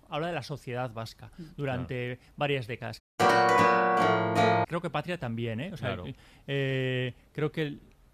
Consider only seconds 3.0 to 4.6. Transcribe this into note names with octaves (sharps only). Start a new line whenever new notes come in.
A#2 F#3 B3 G4
F#4
B4
A#2 F#3 B3
A2 F3 A#3
A2 F3 A#3 D#5